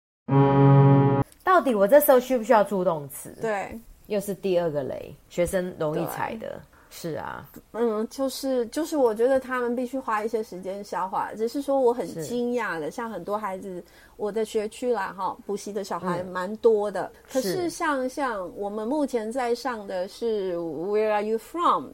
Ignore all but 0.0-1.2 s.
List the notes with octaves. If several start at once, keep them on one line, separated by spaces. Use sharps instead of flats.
B1 C#3